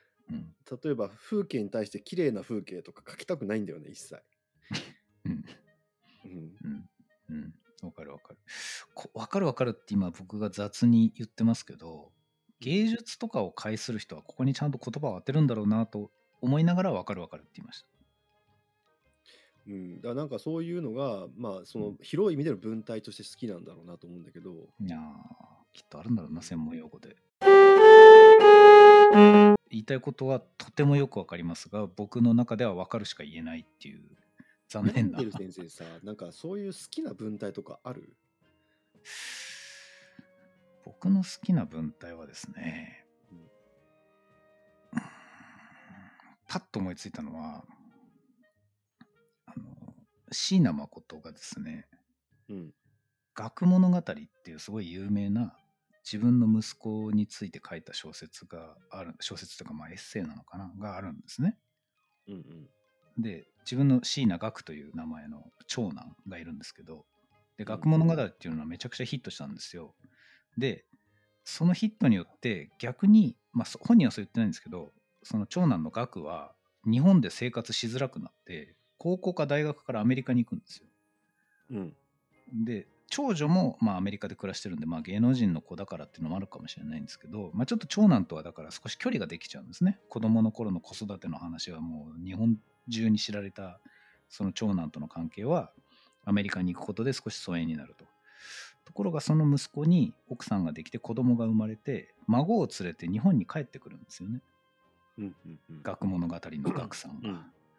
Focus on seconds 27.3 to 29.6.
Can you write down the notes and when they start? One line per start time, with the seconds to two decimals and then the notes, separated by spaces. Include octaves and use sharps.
27.43 G4
27.81 A4
28.41 G#4
29.14 G#3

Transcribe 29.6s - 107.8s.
言いたいことはとてもよくわかりますが僕の中ではわかるしか言えないっていう残メ念な。ンデル先生さなんかそういう好きな文体とかある？僕の好きな文体はですね、うん。パッと思いついたのは、あの、椎名誠がですね、うん。学物語っていうすごい有名な自分の息子について書いた小説がある、小説とかまあエッセイなのかながあるんですね。うんうん。で、自分の椎名学という名前の長男がいるんですけど、で、学物語っていうのはめちゃくちゃヒットしたんですよ。で、そのヒットによって逆に、まあそ本人はそう言ってないんですけど、その長男の学は日本で生活しづらくなって、高校か大学からアメリカに行くんですよ。うん。で、長女もまあアメリカで暮らしてるんで、まあ芸能人の子だからっていうのもあるかもしれないんですけど、まあちょっと長男とはだから少し距離ができちゃうんですね。子供の頃の子育ての話はもう日本中に知られたその長男との関係はアメリカに行くことで少し疎遠になると。ところがその息子に奥さんができて子供が生まれて孫を連れて日本に帰ってくるんですよね。うんうんうん。学物語の学さんが。